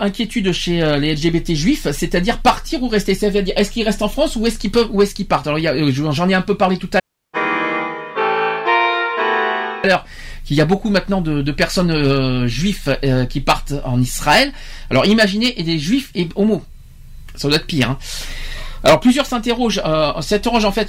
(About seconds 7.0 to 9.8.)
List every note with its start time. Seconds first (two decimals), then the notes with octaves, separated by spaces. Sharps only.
7.35 D#3 E3 G3 G#3 A#3 D#4
8.15 E3 A3 C4 C#4 G4 A4
8.66 F4 A#4
9.18 A3 B3 E4 F#4 G4 A4